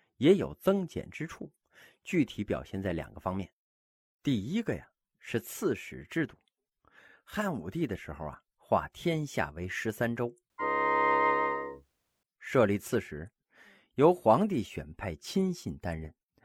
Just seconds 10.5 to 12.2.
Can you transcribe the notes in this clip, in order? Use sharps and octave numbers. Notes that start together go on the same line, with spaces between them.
C#2 D#4 A#5 C6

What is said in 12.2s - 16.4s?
设立刺史，由皇帝选派亲信担任，